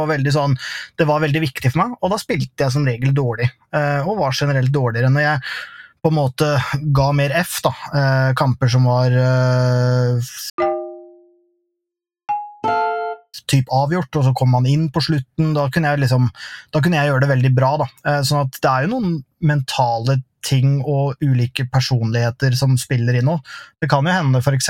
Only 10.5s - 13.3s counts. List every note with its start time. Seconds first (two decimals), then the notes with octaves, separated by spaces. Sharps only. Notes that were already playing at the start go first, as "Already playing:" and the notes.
10.58 F4 D#5 G5
12.29 G#5
12.64 A4 F5